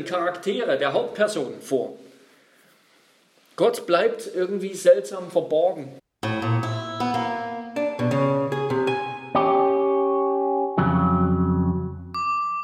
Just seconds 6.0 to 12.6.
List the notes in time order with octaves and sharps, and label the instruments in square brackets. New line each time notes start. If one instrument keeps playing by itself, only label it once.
[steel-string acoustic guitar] A2
A#2
E4
B3
A#3
[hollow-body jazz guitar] D4
B2
C#3
G#4
C3
G#5
[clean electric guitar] C#4 G4
F2 C#3 F#3
[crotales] D6